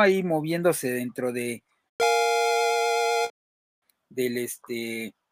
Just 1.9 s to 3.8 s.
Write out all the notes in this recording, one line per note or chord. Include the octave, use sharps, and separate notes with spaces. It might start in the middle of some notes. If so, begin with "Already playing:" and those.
A#4 F5 G#5